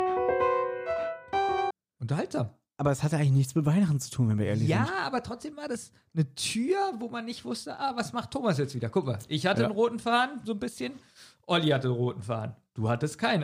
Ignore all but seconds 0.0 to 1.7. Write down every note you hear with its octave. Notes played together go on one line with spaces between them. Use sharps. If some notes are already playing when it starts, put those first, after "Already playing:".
Already playing: F#4
B4
C5
B4 C5
E5
G4 G5
F#4